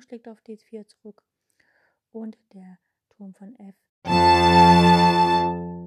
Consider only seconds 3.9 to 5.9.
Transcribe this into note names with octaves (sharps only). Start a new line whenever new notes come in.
F2 A5